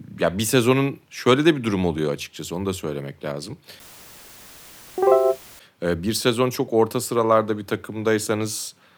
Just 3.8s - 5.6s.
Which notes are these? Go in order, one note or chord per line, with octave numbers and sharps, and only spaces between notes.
F#4 G4 C5 E5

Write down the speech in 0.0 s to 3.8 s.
ya bir sezonun şöyle de bir durum oluyor açıkçası onu da söylemek lazım.